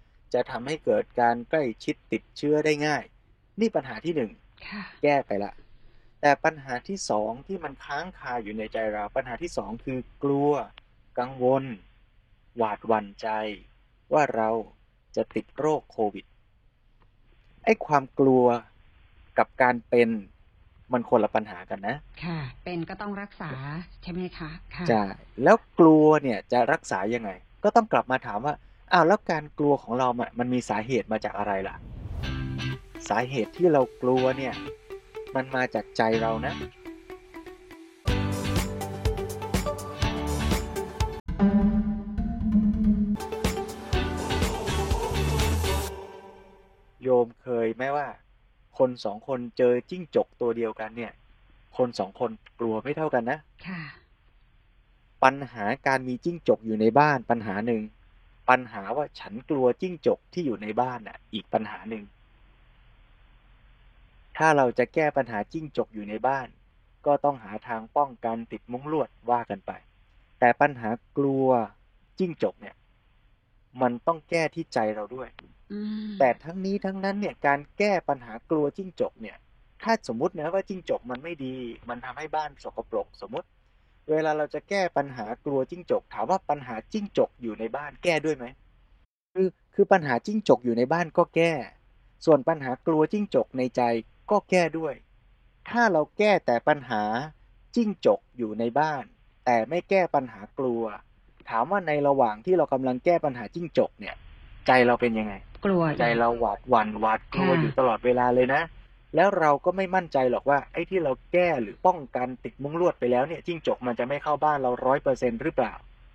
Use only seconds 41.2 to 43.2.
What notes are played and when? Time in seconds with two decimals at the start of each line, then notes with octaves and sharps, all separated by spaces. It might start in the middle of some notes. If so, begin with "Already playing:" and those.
41.28 E3
41.39 G3
41.51 G#3
41.61 G#3
41.73 G#3
42.18 A#3
42.40 A3
42.52 G#3
42.63 G#3
42.73 A3
42.84 G#3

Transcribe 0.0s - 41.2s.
จะทำให้เกิดการใกล้ชิดติดเชื้อได้ง่ายนี่ปัญหาที่หนึ่งค่ะแก้ไปละแต่ปัญหาที่สองที่มันค้างคาอยู่ในใจเรา ปัญหาที่สองคือกลัวกังวลหวาดหวั่นใจว่าเราจะติดโรคโควิดไอ้ความกลัวกับการเป็นมันคนละปัญหากันนะ ค่ะ เป็นก็ต้องรักษาใช่ไหมคะค่ะใช่แล้วกลัวเนี่ยจะรักษายังไงก็ต้องกลับมาถามว่าอ้าวแล้วการกลัวของเรามันมันมีสาเหตุมาจากอะไรล่ะสาเหตุที่เรากลัวเนี่ยมันมาจากใจเรานะ